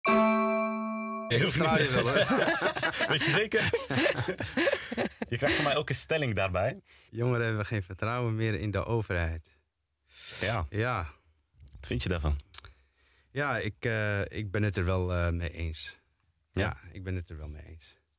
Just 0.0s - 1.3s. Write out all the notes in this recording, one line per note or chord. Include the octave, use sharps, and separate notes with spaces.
A3 G4 E5 C#6 D7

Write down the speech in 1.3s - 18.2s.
nee, Ik hoeft vertrouw niet. je wel. Weet je zeker? je krijgt van mij ook een stelling daarbij. Jongeren hebben geen vertrouwen meer in de overheid. Ja, Ja, wat vind je daarvan? ja ik, eh, ik ben het er wel eh, mee eens. Ja. Ja? ik ben het er wel mee eens.